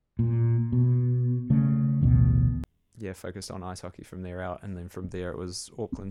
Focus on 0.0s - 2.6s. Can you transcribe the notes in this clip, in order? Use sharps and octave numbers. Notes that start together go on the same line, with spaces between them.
A#2
B2
C#3 A3
A1 D2 B2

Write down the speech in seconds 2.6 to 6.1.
yeah focused on ice hockey from there out, and then from there it was Auckland